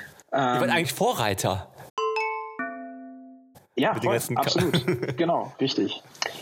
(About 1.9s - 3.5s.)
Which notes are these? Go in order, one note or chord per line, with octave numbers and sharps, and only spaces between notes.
A4 C6
A5 C#7
C4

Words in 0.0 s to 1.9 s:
ja. Ähm, Ihr eigentlich Vorreiter.